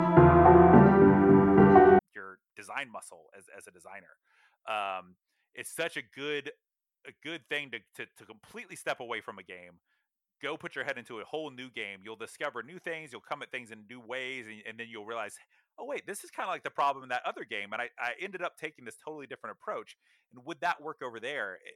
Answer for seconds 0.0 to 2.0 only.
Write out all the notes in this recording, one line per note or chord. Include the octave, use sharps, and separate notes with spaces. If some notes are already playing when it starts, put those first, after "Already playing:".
Already playing: F3 E4
E2 F4
F3 F#4
G3 G4
G2
G2
G2 G4
F#4